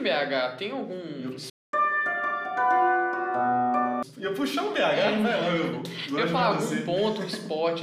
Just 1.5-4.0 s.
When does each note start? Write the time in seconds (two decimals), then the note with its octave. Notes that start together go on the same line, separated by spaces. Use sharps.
1.73 D5
2.06 F5
2.24 D6
2.45 F#5
2.57 B4
2.70 F4
3.13 F#4
3.34 B2
3.74 D5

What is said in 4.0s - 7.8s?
ia puxar um BH, é, né? Eu, eu ia falar algum ponto, um esporte,